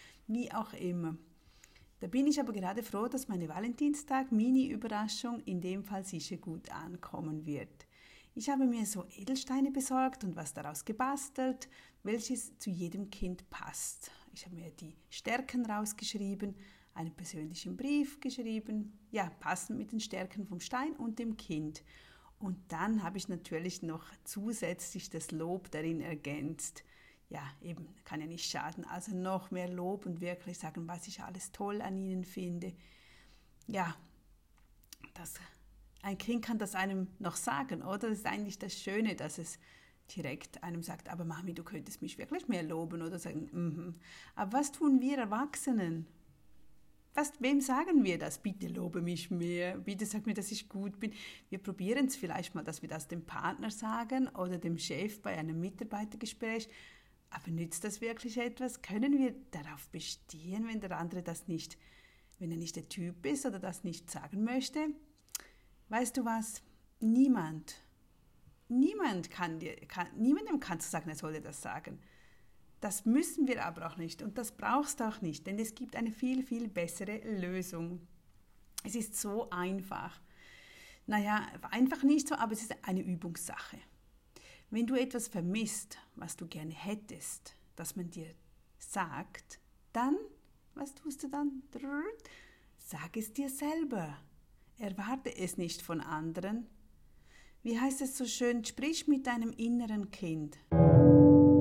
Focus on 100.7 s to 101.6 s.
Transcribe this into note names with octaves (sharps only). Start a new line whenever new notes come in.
E2
B2
D3
G2
B2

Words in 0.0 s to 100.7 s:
wie auch immer. Da bin ich aber gerade froh, dass meine Valentinstag-Mini-Überraschung in dem Fall sicher gut ankommen wird. Ich habe mir so Edelsteine besorgt und was daraus gebastelt, welches zu jedem Kind passt. Ich habe mir die Stärken rausgeschrieben, einen persönlichen Brief geschrieben, ja, passend mit den Stärken vom Stein und dem Kind. Und dann habe ich natürlich noch zusätzlich das Lob darin ergänzt. Ja, eben, kann ja nicht schaden. Also noch mehr Lob und wirklich sagen, was ich alles toll an ihnen finde. Ja, das, ein Kind kann das einem noch sagen, oder? Das ist eigentlich das Schöne, dass es direkt einem sagt, aber Mami, du könntest mich wirklich mehr loben oder sagen, mm aber was tun wir Erwachsenen? Was, wem sagen wir das? Bitte lobe mich mehr, bitte sag mir, dass ich gut bin. Wir probieren es vielleicht mal, dass wir das dem Partner sagen oder dem Chef bei einem Mitarbeitergespräch. Aber nützt das wirklich etwas? Können wir darauf bestehen, wenn der andere das nicht, wenn er nicht der Typ ist oder das nicht sagen möchte? Weißt du was? Niemand, niemand kann dir, kann, niemandem kannst du sagen, er solle das sagen. Das müssen wir aber auch nicht und das brauchst du auch nicht, denn es gibt eine viel, viel bessere Lösung. Es ist so einfach. Naja, einfach nicht so, aber es ist eine Übungssache. Wenn du etwas vermisst, was du gerne hättest, dass man dir sagt, dann, was tust du dann? Sag es dir selber. Erwarte es nicht von anderen. Wie heißt es so schön, sprich mit deinem inneren Kind.